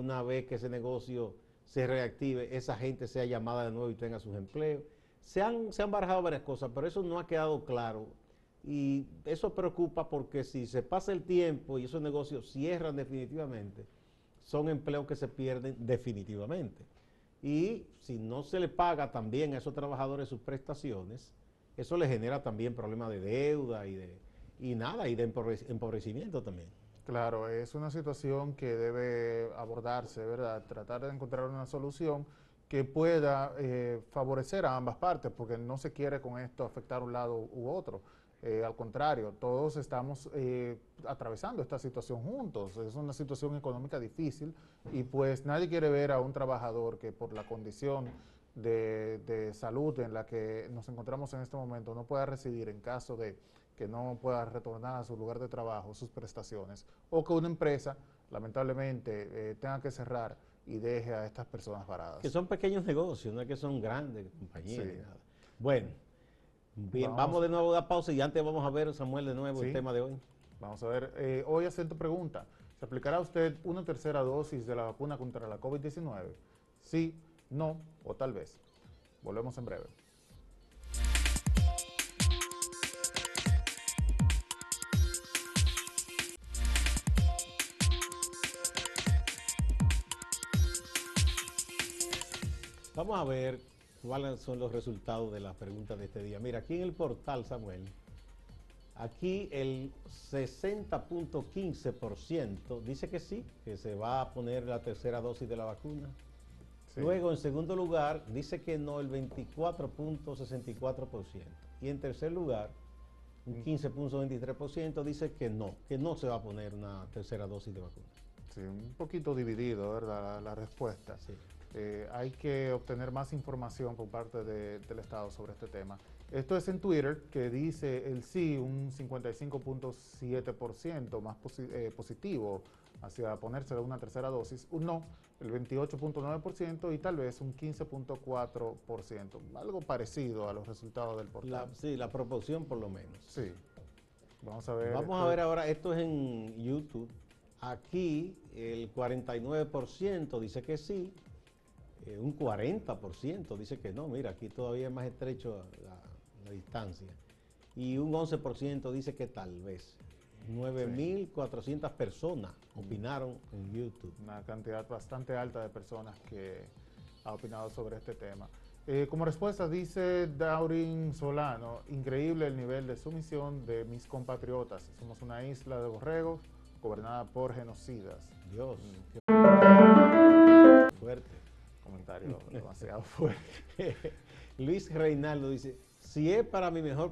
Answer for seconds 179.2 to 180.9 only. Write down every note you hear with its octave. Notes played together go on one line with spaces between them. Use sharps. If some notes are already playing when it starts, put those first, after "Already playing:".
A3
G3
G3
A3
D4
E4
E4
E4
C4